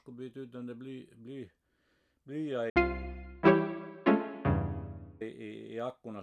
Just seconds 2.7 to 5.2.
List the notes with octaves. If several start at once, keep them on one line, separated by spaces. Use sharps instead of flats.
C2 F4 C7 D#7
E3 G3 E4 G4 C#5
G#3 A3 C#4 F4
E2 G2 C#3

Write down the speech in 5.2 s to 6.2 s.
i, i, i akkurna